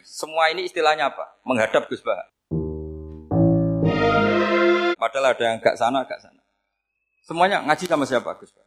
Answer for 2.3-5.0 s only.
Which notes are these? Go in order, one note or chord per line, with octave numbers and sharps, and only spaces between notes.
D#2
A1
G#1 A#4 D#5 F5
G#3 F4 C5 E5
F4 F5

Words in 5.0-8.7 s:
Padahal ada yang gak sana, gak sana. Semuanya ngaji sama siapa Gus Bah?